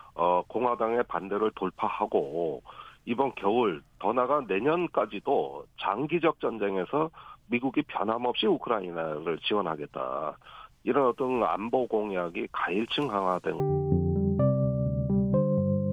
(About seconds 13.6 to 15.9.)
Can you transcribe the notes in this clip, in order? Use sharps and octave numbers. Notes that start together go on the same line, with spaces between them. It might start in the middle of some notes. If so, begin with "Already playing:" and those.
Already playing: D3 G4
F2
F2
G3
C3 D5
D2
D2
G3
D3 C5
G2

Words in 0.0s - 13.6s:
어, 공화당의 반대를 돌파하고 이번 겨울 더 나아가 내년까지도 장기적 전쟁에서 미국이 변함없이 우크라이나를 지원하겠다. 이런 어떤 안보 공약이 가일층 강화된